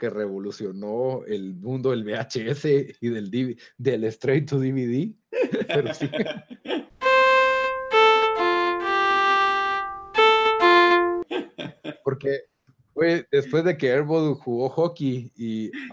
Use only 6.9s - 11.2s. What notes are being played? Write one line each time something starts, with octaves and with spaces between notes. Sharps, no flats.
C5
A4
F4
G4
A4
F4